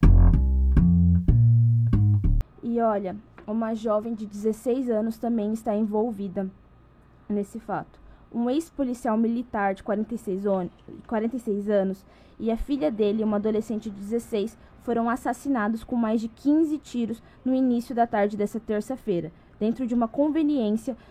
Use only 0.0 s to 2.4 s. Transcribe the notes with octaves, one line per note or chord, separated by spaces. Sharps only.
F1
C2
F2
A#2
G#2
D1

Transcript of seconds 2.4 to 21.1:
E olha, uma jovem de 16 anos também está envolvida nesse fato. Um ex-policial militar de 46, on- 46 anos e a filha dele, uma adolescente de 16, foram assassinados com mais de 15 tiros no início da tarde dessa terça-feira, dentro de uma conveniência